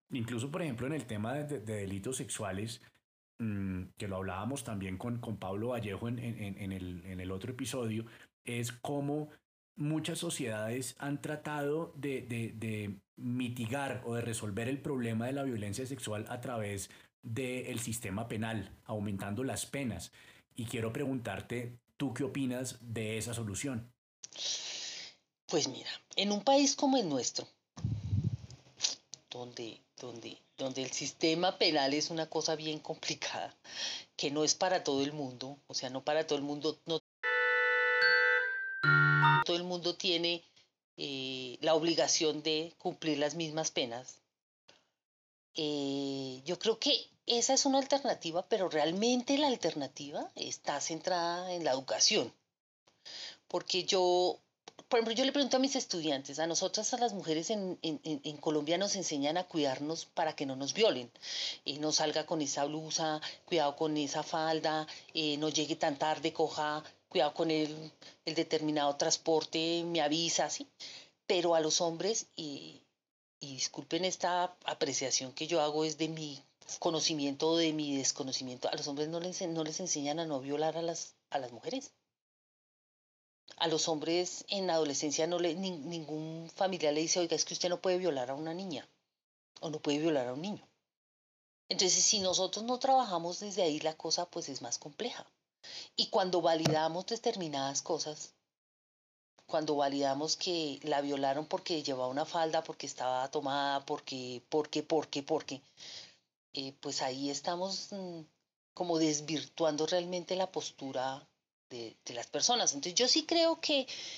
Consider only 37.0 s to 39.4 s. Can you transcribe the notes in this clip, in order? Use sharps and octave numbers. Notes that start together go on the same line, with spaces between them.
A4 B4
G6
D3 F#4 F6
A#5 D#6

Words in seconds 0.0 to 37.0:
Incluso, por ejemplo, en el tema de, delitos sexuales, mm, que lo hablábamos también con, con Pablo Vallejo en, en, el, en el otro episodio, es cómo muchas sociedades han tratado de, de, mitigar o de resolver el problema de la violencia sexual a través del sistema penal, aumentando las penas. Y quiero preguntarte, ¿tú qué opinas de esa solución? Pues mira, en un país como el nuestro, donde, donde, donde el sistema penal es una cosa bien complicada, que no es para todo el mundo, o sea, no para todo el mundo, no